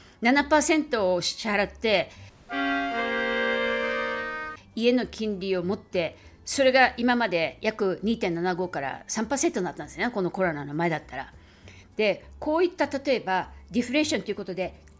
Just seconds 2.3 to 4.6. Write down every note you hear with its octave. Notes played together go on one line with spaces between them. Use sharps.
C#4 G4 F5
A#3 G4 C5
D5
D#4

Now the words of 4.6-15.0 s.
家の金利を持って、それが今まで約2.75から3%になったんですね、このコロナの前だったら。で、こういった例えばディフレーションということで